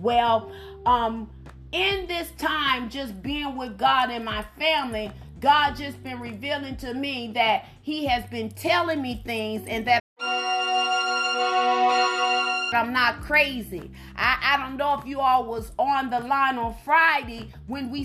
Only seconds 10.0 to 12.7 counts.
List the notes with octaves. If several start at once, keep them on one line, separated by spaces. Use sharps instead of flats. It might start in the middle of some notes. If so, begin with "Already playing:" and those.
B3 F#4 F6
B3 F#4
F6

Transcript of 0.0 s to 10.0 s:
Well, um, in this time, just being with God and my family, God just been revealing to me that He has been telling me things and that